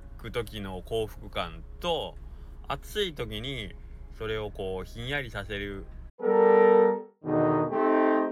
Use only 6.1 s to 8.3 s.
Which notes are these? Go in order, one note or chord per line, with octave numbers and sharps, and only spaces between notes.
G3 B3 A4 A#4
E2 B2 D3 D#3 D#4
A3 C4 D#4 G4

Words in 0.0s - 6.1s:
く時の幸福感と暑い時にそれをこうひんやりさせる